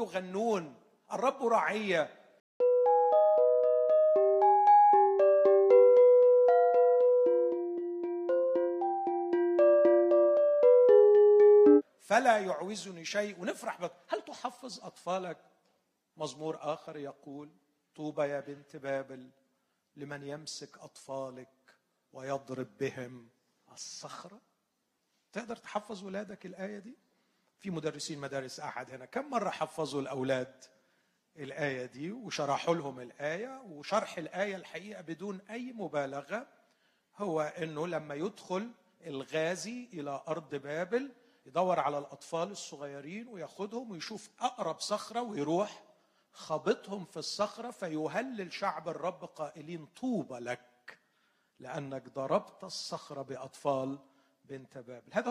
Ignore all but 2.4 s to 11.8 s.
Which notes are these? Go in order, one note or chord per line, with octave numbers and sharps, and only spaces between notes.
B4
G#5
D#5
B4
D#5
D#5
G4
G#5
G#5
G4
D5
G4
B4
B4
B4
F5
B4
B4
F4
F4
F4
F4
C5
F4
G5
F4
F4
D5
F4
D5
D5
B4
G#4
G#4
G#4
D4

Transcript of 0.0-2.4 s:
يغنون الرب راعية